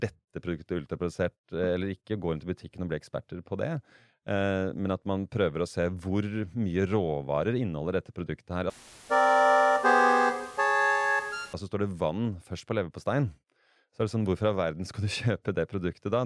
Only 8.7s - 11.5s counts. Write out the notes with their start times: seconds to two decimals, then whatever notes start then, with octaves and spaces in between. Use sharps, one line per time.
9.10 C4 A#4 D5
9.84 B3 G4 G#4 C5
10.58 G#4 C#5 A5
11.32 F6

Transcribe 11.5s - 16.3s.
Altså står det vann først på leverpostein, så er det sånn, Hvorfor av verden skal du kjøpe det produktet da?